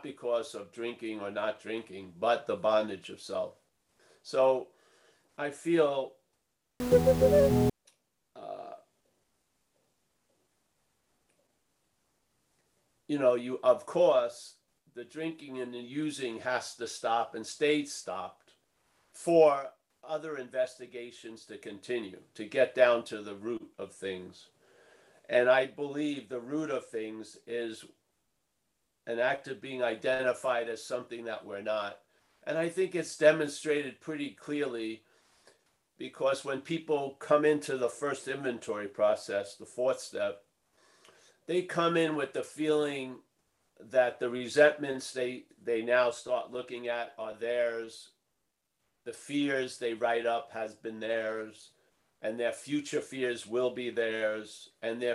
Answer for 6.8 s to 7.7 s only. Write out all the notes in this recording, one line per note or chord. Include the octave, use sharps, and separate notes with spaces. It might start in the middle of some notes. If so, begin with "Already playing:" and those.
Already playing: B3
E2 B4
C5
G#3 C5
D5
C#5
B2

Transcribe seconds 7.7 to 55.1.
uh, you know, you of course the drinking and the using has to stop and stays stopped for other investigations to continue to get down to the root of things. And I believe the root of things is an act of being identified as something that we're not. And I think it's demonstrated pretty clearly because when people come into the first inventory process, the fourth step, they come in with the feeling that the resentments they they now start looking at are theirs the fears they write up has been theirs and their future fears will be theirs and their